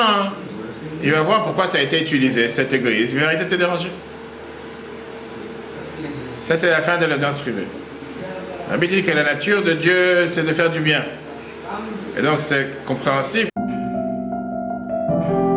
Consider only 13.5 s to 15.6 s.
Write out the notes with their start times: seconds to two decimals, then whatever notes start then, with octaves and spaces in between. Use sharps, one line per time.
13.56 C2 B2 F5
13.94 E5
14.32 F5
14.52 E5
14.70 F5
14.89 E5
15.08 F1 F2 E3 D5
15.28 G4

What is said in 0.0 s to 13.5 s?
hein, il va voir pourquoi ça a été utilisé, cet égoïsme, il va arrêter de te déranger. Ça, c'est la fin de l'audience privée. La Bible dit que la nature de Dieu, c'est de faire du bien. Et donc, c'est compréhensible